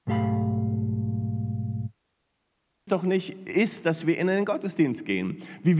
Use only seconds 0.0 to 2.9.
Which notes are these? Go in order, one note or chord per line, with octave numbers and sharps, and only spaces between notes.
B1 G#2 A3 G4 F5 B5